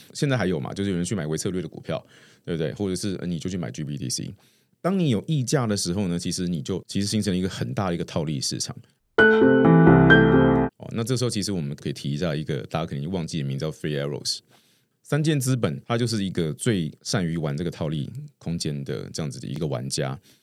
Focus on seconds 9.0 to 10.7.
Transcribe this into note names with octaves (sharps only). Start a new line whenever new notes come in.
A3 F#6
C3
E3
C2
A3 G6
C3